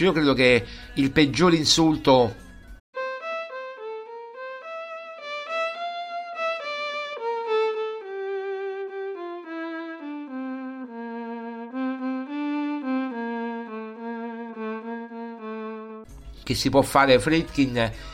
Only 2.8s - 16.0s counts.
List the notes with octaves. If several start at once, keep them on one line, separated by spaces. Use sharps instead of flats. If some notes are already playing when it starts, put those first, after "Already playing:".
C5
E5
C5
A4
A#4
C5
E5
D5
E5
F5
E5
D5
A#4
A4
A4
G4
G4
F4
E4
D4
C4
A#3
C4
C4
D4
C4
A#3
A3
A#3
A3
A#3
A#3
A3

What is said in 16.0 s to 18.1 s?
che si può fare a Fritkin